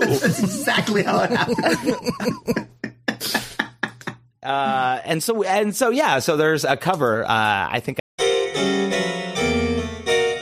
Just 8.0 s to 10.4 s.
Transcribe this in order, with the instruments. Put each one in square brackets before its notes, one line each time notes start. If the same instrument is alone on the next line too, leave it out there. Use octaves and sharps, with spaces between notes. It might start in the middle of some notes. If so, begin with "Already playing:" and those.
[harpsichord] F4 G4 A4 A#4 C5 F#5
G3 A3 C#4 F#4 G#4 A4
F3 F#3 A4 B4 E5 F5
E2 A#3 A4 D5 G5 D6
A3
F#4 A#4 D5 D#5 F5 F#5